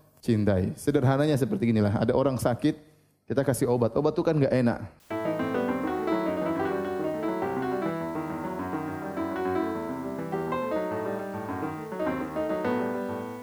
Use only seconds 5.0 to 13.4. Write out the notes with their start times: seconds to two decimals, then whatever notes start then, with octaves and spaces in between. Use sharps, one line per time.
5.10 A2 E4
5.25 E3 D#4
5.39 A2 C4
5.54 G3 B3
5.68 D#2 C4
5.83 D#3 F#4
5.98 A3
6.07 F#3 E4
6.26 F#2 D#4
6.37 D#4
6.42 E3 E4
6.55 F#2 G4
6.65 F#4
6.70 G3
6.84 F#2 F#4
6.99 D#3 D#4
7.14 A3
7.23 E4
7.28 F#3
7.42 C2 G4
7.56 C3
7.62 F#4
7.71 G3
7.82 E3 E4
8.00 E2
8.15 D#3
8.30 E2
8.44 F#3
8.59 F#2
8.73 D#3
8.87 F#2
9.02 G3
9.17 F#2 E4
9.31 F#3
9.36 F#4
9.45 F#2
9.55 E4
9.60 A3
9.75 E2
9.89 C3
10.04 G3
10.18 E3
10.32 E2 G4
10.46 B2
10.52 C5
10.61 A3
10.71 F#3 D#4
10.91 A2
11.05 G3
11.19 G3
11.34 A2
11.48 F#2
11.62 D#3
11.77 A3
11.92 F#3
11.99 D#4
12.06 D#2 C4
12.21 D#3
12.35 A3 D#4
12.49 F#3 D#4
12.64 A2 B3
12.79 G3
12.94 G3
13.08 A2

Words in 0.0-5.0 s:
cintai. Sederhananya seperti inilah, ada orang sakit, kita kasih obat. Obat itu kan enggak enak.